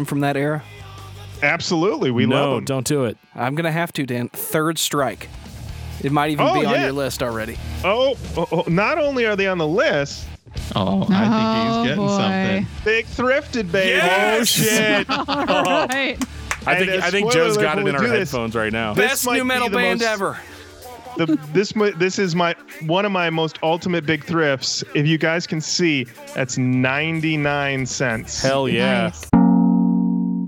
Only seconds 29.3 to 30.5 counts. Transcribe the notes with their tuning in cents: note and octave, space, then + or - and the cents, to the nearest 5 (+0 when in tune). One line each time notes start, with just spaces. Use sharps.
F#3 -35 A#3 +0 C#4 -30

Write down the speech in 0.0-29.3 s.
from that era? Absolutely, we no, love them. don't do it. I'm gonna have to, Dan. Third strike. It might even Oh, be on your list already. Oh, oh, oh, not only are they on the list, Oh, I think Oh, he's getting boy. something. big thrifted, baby. Yes! Oh shit! All right. I think And, uh, I think spoiler Joe's alert, got it in our this- headphones right now. This Best nu metal the band most- ever. the, this this is my one of my most ultimate big thrifts. If you guys can see, that's ninety nine cents. Hell yeah!